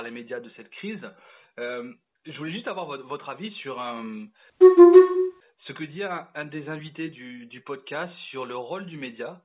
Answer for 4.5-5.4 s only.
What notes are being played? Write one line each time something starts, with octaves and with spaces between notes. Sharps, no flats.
F#4
F4
F#4